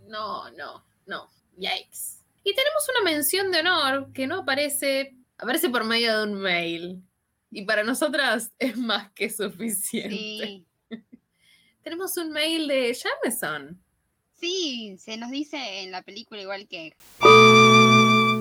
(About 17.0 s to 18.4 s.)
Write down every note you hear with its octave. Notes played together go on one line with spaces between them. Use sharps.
B2 A3 A4 B5 D6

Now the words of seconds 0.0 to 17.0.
no, no, no. Yikes. Y tenemos una mención de honor que no aparece, aparece por medio de un mail. Y para nosotras es más que suficiente. Sí, Tenemos un mail de Jameson. Sí, se nos dice en la película igual que,